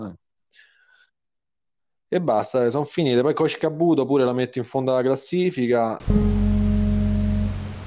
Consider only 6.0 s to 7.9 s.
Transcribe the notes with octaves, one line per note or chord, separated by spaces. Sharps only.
F#1 G#3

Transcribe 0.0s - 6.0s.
Ah. E basta, sono finite. Poi Coach Cabuto pure la metto in fondo alla classifica.